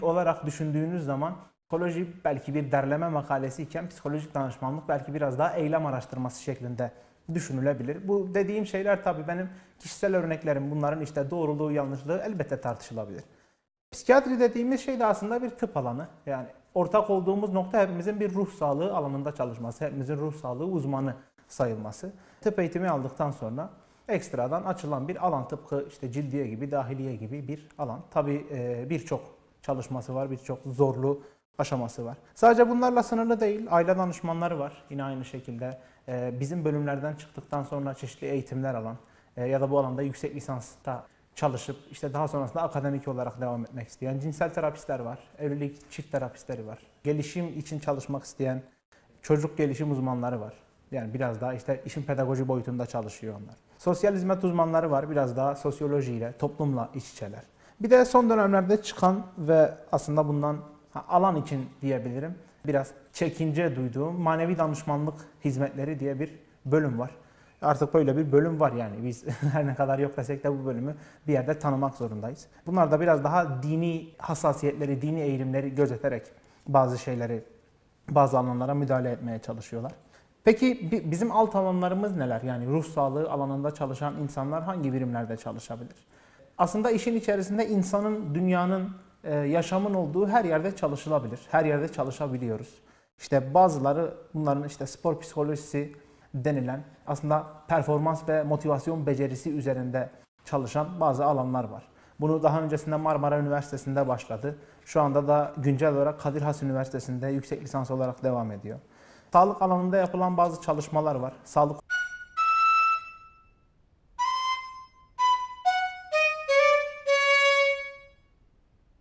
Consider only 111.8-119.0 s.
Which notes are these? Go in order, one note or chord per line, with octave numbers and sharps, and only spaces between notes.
F#6
E6
B5
C6
B5
F#5
D#5
C#5
D5
C#5